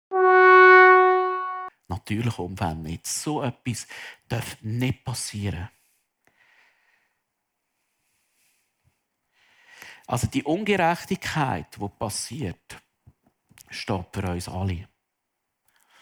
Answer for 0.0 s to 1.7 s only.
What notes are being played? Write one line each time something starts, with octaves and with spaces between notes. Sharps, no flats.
F#4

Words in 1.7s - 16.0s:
natürlichen Umfeld nicht. So etwas darf nicht passieren. Also die Ungerechtigkeit, die passiert, steht für uns alle.